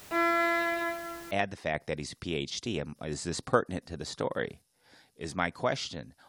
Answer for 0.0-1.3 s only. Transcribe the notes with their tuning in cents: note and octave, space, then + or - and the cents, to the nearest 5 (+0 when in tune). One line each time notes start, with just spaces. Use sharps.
E4 +45